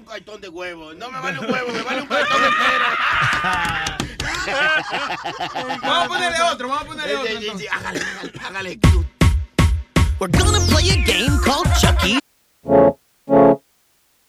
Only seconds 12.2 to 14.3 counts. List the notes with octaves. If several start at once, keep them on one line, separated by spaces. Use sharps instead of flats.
E2 C#3 F3 A3 C#4
C#3 F3 A3 C#4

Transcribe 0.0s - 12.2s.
un cartón de huevo. No me vale un huevo, me vale un cartón entero. Vamos a ponerle otro, vamos a ponerle otro. Sí, sí, sí, entonces. Hágale, hágale, hágale. We're gonna play a game called Chucky